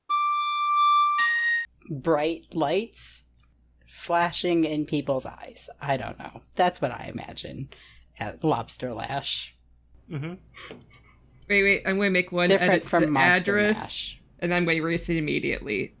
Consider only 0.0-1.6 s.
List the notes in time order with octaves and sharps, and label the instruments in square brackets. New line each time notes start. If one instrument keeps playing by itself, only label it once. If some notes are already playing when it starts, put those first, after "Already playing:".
[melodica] D6
[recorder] A#6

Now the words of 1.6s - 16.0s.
bright lights flashing in people's eyes. I don't know. That's what I imagine at Lobster Lash. hmm Wait, wait. I'm going to make one Different edit to from the Monster address, Mash. And then we going to erase it immediately.